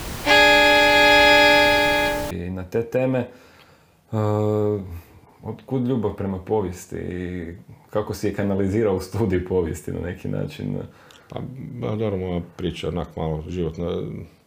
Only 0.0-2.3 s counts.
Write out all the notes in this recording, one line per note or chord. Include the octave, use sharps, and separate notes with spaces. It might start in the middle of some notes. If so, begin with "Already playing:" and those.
D4 G#4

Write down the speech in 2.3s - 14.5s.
na te teme. Uh, otkud ljubav prema povijesti i kako si je kanalizirao u studiju povijesti na neki način? Pa, dobro, moja priča onak malo životno